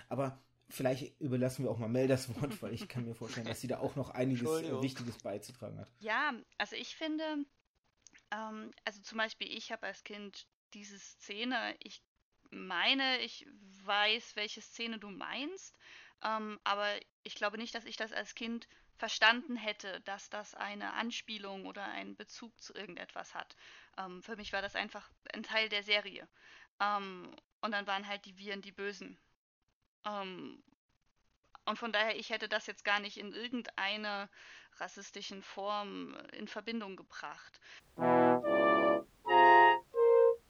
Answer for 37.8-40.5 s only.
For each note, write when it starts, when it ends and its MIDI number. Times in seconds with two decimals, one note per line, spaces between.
37.99 38.34 47
37.99 38.34 52
38.45 38.95 37
38.45 38.95 47
38.45 38.95 64
38.45 38.95 74
39.27 39.74 48
39.27 39.74 60
39.27 39.74 65
39.27 39.74 68
39.27 39.74 82
39.95 40.28 70
39.95 40.28 72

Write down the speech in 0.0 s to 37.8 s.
Aber vielleicht überlassen wir auch mal Mel das Wort, weil ich kann mir vorstellen, dass sie da auch noch einiges Wichtiges beizutragen hat. Ja, also ich finde, ähm, also zum Beispiel ich habe als Kind diese Szene, ich meine, ich weiß, welche Szene du meinst, ähm, aber ich glaube nicht, dass ich das als Kind verstanden hätte, dass das eine Anspielung oder einen Bezug zu irgendetwas hat. Ähm, für mich war das einfach ein Teil der Serie. Ähm, und dann waren halt die Viren die Bösen. Ähm, und von daher, ich hätte das jetzt gar nicht in irgendeiner rassistischen Form in Verbindung gebracht.